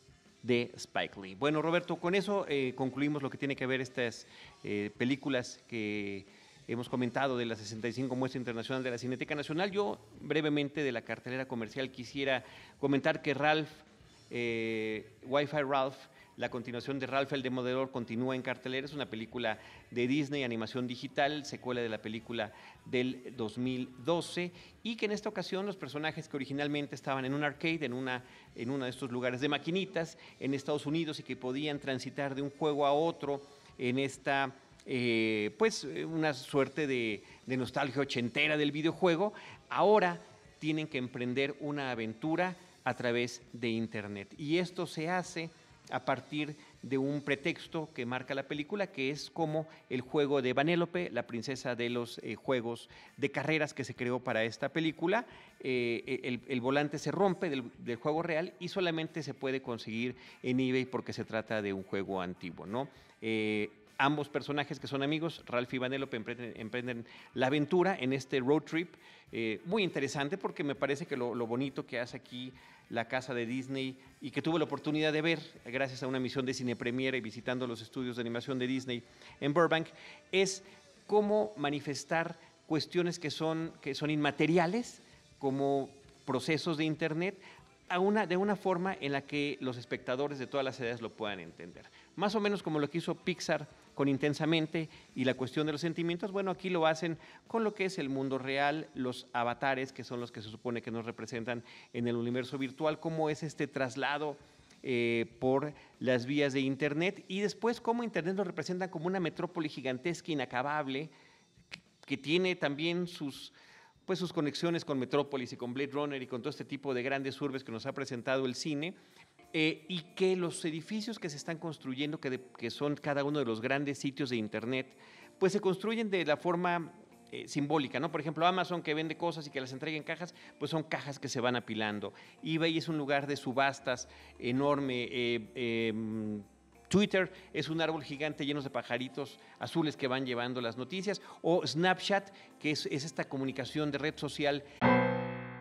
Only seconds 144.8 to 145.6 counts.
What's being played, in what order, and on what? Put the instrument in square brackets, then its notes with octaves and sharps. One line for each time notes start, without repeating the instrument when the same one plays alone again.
[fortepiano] B1 F#3 B3 C5 B5